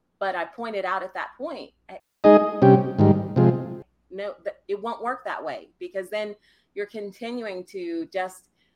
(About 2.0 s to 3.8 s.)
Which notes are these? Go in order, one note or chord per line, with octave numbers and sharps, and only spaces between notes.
G#3 D#4 G#4 D#5
C3 G3 C#4 G4
G#2 D#3 G3
C3 F3 G#3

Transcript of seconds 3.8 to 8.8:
no, it won't work that way because then you're continuing to just